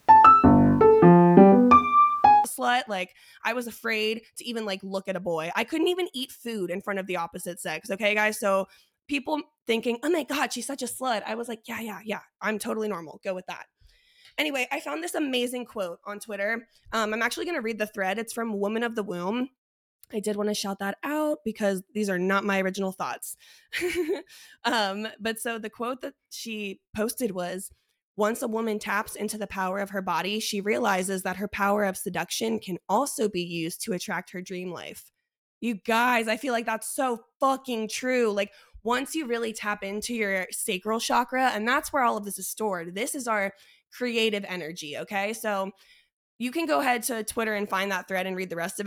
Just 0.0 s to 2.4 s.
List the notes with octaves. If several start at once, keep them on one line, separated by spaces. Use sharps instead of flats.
A5
E6
G1
A4
F3
G3
B3
D6
G#5